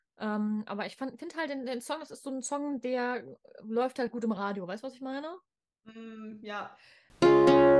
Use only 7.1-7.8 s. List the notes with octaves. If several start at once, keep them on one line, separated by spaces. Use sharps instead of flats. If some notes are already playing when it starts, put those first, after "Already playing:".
C#3 G#3 F4
C#4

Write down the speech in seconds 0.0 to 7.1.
Ähm, aber ich finde halt den, den Song, das ist so ein Song, der läuft halt gut im Radio. Weißt du, was ich meine? Mm, ja.